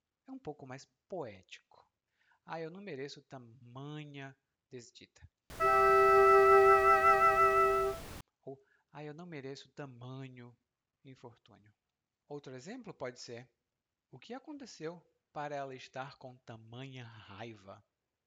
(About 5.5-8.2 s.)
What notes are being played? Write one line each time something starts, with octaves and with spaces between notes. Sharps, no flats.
G4 E5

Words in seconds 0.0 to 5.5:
É um pouco mais poético. Ah, eu não mereço tamanha desdita.